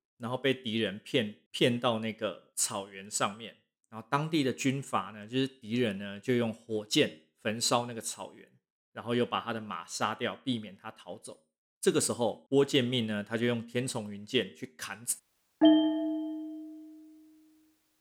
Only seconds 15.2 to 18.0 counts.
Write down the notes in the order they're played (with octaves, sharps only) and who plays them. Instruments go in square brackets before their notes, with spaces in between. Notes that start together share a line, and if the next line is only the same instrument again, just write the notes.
[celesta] D#4 E5 G7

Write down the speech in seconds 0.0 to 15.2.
然后被敌人骗骗到那个草原上面，然后当地的军阀呢，就是敌人呢，就用火箭焚烧那个草原，然后又把他的马杀掉，避免他逃走。这个时候，郭建命呢，他就用天丛云剑去砍